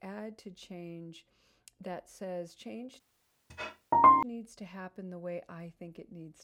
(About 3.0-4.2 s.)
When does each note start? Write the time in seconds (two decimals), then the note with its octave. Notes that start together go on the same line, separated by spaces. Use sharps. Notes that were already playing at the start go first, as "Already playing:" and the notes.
3.92 A#5
4.04 C6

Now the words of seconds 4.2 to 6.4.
needs to happen the way I think it needs